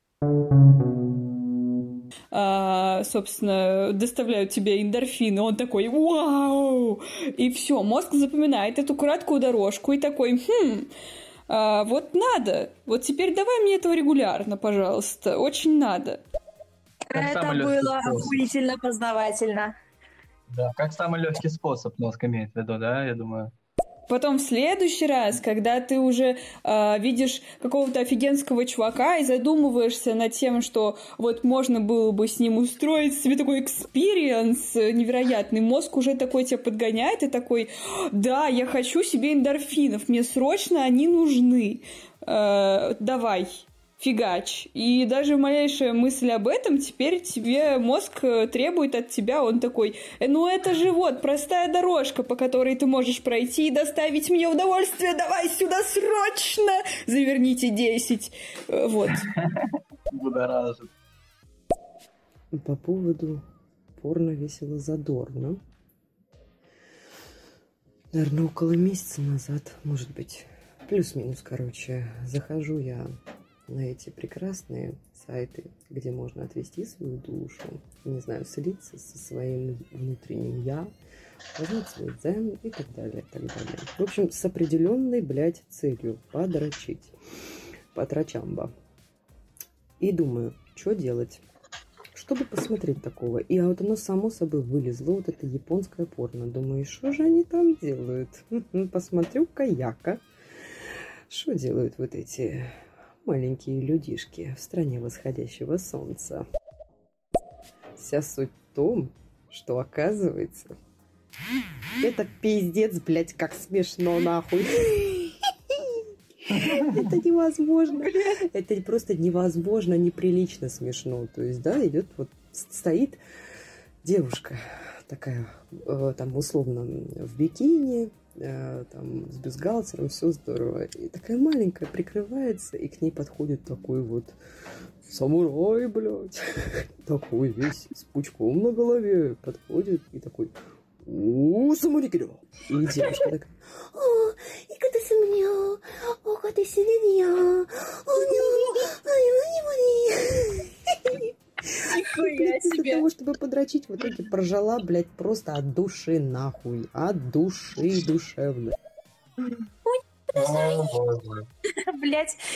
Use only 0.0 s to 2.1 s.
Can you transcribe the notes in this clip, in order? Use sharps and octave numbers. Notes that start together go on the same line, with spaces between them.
D3
C#3
B2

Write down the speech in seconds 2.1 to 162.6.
а, собственно, доставляют тебе эндорфины. Он такой «Вау!» И все, мозг запоминает эту краткую дорожку и такой «Хм, а, вот надо. Вот теперь давай мне этого регулярно, пожалуйста. Очень надо. Как Это было охуительно познавательно. Да, как самый легкий способ мозг имеет в виду, да, я думаю. Потом в следующий раз, когда ты уже э, видишь какого-то офигенского чувака и задумываешься над тем, что вот можно было бы с ним устроить себе такой experience невероятный, мозг уже такой тебя подгоняет и такой, да, я хочу себе эндорфинов, мне срочно они нужны, э, давай фигач. И даже малейшая мысль об этом теперь тебе мозг э, требует от тебя, он такой, «Э, ну это же вот простая дорожка, по которой ты можешь пройти и доставить мне удовольствие, давай сюда срочно, заверните 10. Э, вот. Будоражит. По поводу порно весело задорно. Наверное, около месяца назад, может быть, плюс-минус, короче, захожу я на эти прекрасные сайты, где можно отвести свою душу, не знаю, слиться со своим внутренним «я», познать свой дзен и так далее, так далее. В общем, с определенной, блядь, целью подрочить. Потрачамба. И думаю, что делать? Чтобы посмотреть такого. И вот оно само собой вылезло, вот это японское порно. Думаю, что же они там делают? Посмотрю каяка. Что делают вот эти маленькие людишки в стране восходящего солнца. Вся суть в том, что оказывается, это пиздец, блядь, как смешно, нахуй. Это невозможно. Это просто невозможно, неприлично смешно. То есть, да, идет вот стоит девушка такая, э, там, условно, в бикини, там, с бюстгальтером, все здорово. И такая маленькая прикрывается, и к ней подходит такой вот самурай, блядь, такой весь с пучком на голове подходит и такой у самурикидо. И девушка такая, о, и когда сумнё, о, когда сумнё, о, не, Нихуя чтобы подрочить, в итоге прожала, блядь, просто от души нахуй. От души душевно. Блять,